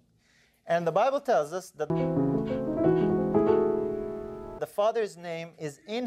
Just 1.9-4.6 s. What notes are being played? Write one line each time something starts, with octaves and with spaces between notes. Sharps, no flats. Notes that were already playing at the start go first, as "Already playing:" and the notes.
Already playing: E3 F#4
C4
C#3
A3
C4
D#4
E4
E3 F#4
G#3
F#4
C4
A3 E4 G#4
F#4 A4